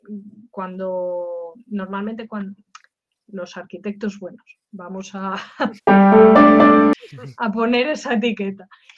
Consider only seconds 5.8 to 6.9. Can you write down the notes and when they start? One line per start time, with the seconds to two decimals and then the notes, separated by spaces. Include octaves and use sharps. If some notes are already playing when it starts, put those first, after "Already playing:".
5.87 G3 G4
6.12 A3 A4
6.35 D4 D5
6.60 D4 D5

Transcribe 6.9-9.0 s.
a poner esa etiqueta.